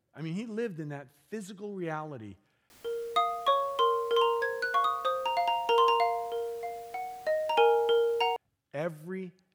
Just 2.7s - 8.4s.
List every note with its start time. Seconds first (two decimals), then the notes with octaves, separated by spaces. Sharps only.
2.85 A#4
3.16 F5 D#6
3.47 C#5 C#6
3.79 A#4 C6
4.11 A#4
4.16 C6
4.21 A#5
4.42 C5 G#6
4.62 F#6
4.74 F5 C#6
4.84 D#6
5.05 C5 D#6
5.26 A#5
5.37 F5
5.48 A#5
5.69 A#4 A#5
5.78 C6
5.88 A#5
6.00 F5
6.32 A#4
6.63 F5
6.94 F#5
7.27 D#5
7.49 A#5
7.57 A#4 G#5
7.89 A#4
8.21 F#5 A#5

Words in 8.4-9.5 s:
every